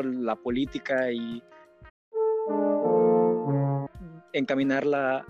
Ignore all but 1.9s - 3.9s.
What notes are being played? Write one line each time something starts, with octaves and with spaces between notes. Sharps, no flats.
A4
G#3 D4
D#3 F3 A#3 A4
C#3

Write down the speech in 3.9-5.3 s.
encaminarla